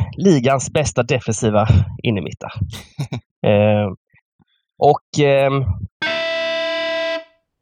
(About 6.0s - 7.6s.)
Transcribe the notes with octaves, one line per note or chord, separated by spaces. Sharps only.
D#4 E5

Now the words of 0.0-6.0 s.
ligans bästa defensiva innermittar. eh, och eh,